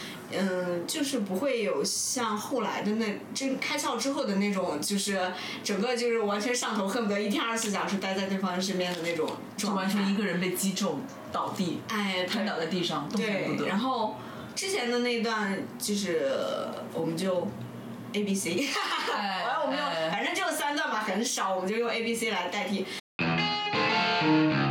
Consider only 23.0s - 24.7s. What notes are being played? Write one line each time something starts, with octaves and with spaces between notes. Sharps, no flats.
E2
G#4
A3 C5
A4 F5
D#3
C#2